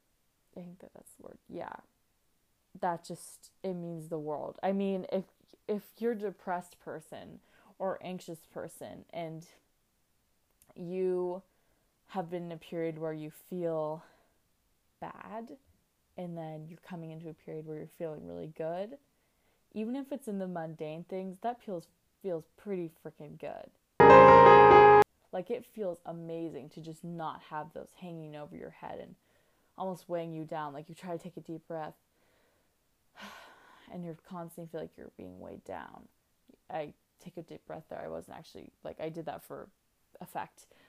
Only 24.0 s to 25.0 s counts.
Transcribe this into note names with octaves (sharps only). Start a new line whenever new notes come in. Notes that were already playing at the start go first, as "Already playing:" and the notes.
Already playing: F2 C#3 G3 G#4 A#4
C5
A#4
G#4
G#4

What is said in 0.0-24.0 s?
I think that that's the word. Yeah. That just it means the world. I mean, if if you're a depressed person or anxious person and you have been in a period where you feel bad and then you're coming into a period where you're feeling really good, even if it's in the mundane things, that feels feels pretty freaking good.